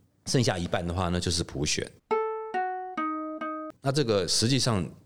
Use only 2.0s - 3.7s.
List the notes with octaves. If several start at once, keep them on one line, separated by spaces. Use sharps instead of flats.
A4
F#4
D#4
D#4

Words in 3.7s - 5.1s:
那这个实际上